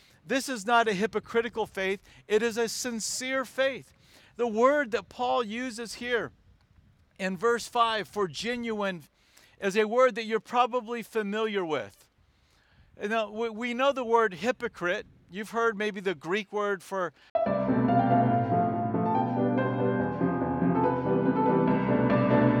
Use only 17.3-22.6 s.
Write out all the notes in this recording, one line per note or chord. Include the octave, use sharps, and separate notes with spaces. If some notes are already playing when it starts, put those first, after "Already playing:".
E5
C2 D5
B2 A3 C4
C2 F5
G5
B2 A3 C4 F5
A2
F3 A3
A2
F3 A3
A5
B2 G5
G3 B3 D4
B2 C5
G3 B3 D4
E2
C3 F3
E2
C3 F3
A4
C3 B4
E3 G3 B3
C3 B4
A4
E3 G3 B3 B4
C2
B2 A3 D4
C2 D5
B2 A3 D4